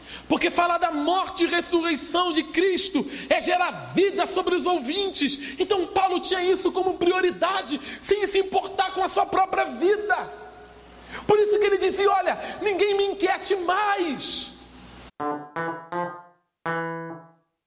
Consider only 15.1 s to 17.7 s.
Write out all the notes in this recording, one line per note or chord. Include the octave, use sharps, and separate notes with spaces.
D3
E3
F3
E3